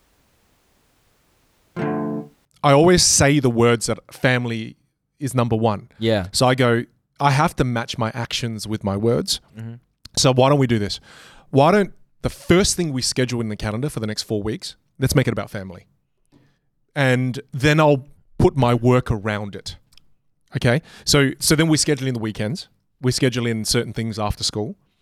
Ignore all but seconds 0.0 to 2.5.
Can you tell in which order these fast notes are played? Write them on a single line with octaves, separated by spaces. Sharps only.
F3 A3 D3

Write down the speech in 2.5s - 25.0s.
I always say the words that family is number one. Yeah. So I go, I have to match my actions with my words. Mhm. So why don't we do this? Why don't the first thing we schedule in the calendar for the next four weeks, let's make it about family. And then I'll put my work around it. Okay. So so then we schedule in the weekends. We schedule in certain things after school.